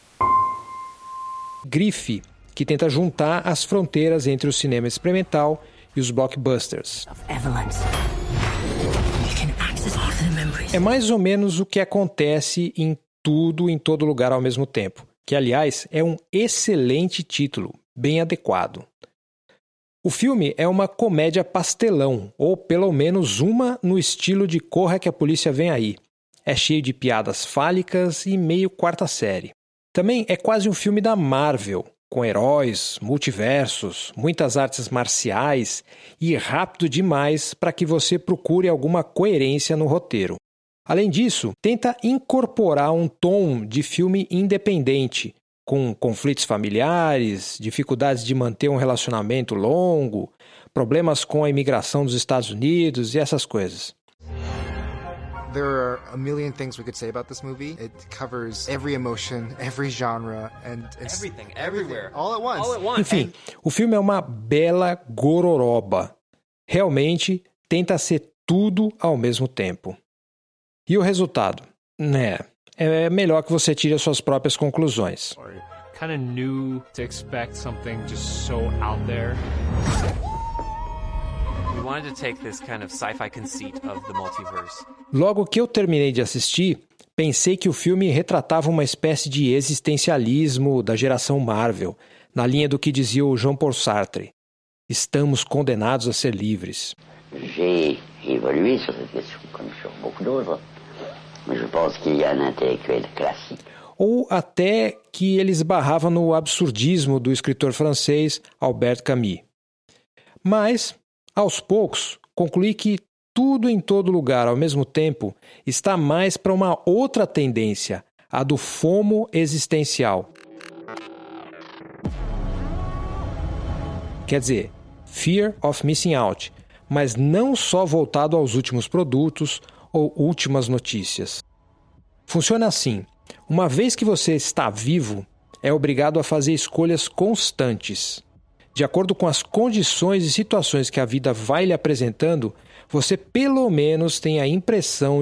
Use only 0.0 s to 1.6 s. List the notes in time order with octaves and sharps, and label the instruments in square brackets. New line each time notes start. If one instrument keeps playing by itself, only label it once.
[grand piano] C6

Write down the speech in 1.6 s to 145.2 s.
grife que tenta juntar as fronteiras entre o cinema experimental e os blockbusters. É mais ou menos o que acontece em tudo, em todo lugar ao mesmo tempo, que aliás é um excelente título, bem adequado. O filme é uma comédia pastelão, ou pelo menos uma no estilo de Corra que a polícia vem aí. É cheio de piadas fálicas e meio quarta série. Também é quase um filme da Marvel, com heróis, multiversos, muitas artes marciais e rápido demais para que você procure alguma coerência no roteiro. Além disso, tenta incorporar um tom de filme independente, com conflitos familiares, dificuldades de manter um relacionamento longo, problemas com a imigração dos Estados Unidos e essas coisas. There are a million things we could say about this movie. It covers every emotion, every genre, and everything, everywhere, all at once. All at once. Enfim, o filme é uma bela gororoba. Realmente tenta ser tudo ao mesmo tempo. E o resultado? Né, é melhor que você tire as suas próprias conclusões. Kind of new to expect something just so out there. Logo que eu terminei de assistir, pensei que o filme retratava uma espécie de existencialismo da geração Marvel, na linha do que dizia o Jean Paul Sartre. Estamos condenados a ser livres. J'ai évolué sur cette question, comme sur beaucoup d'autres. Je pense qu'il y a un intellectuel classique. Ou até que ele esbarrava no absurdismo do escritor francês Albert Camus. Mas, aos poucos, concluí que tudo em todo lugar ao mesmo tempo está mais para uma outra tendência, a do fomo existencial. Quer dizer, fear of missing out, mas não só voltado aos últimos produtos ou últimas notícias. Funciona assim: uma vez que você está vivo, é obrigado a fazer escolhas constantes. De acordo com as condições e situações que a vida vai lhe apresentando, você pelo menos tem a impressão